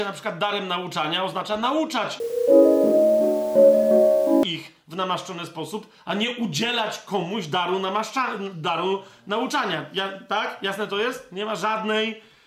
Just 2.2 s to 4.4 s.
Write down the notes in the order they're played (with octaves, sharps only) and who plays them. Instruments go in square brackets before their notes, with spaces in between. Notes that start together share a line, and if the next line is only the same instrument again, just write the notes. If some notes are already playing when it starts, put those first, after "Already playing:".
Already playing: [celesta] A#4
B4
[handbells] C#4 E4 G#4 [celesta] C#5
[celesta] D#5
[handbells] A3 D4 F#4 [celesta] D#5
[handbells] A3 D4 F#4
[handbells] A3 D4 F#4 [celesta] C#5
[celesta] D#5
[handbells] A3 D4 F#4
C#4 E4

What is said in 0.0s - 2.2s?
na przykład darem nauczania oznacza nauczać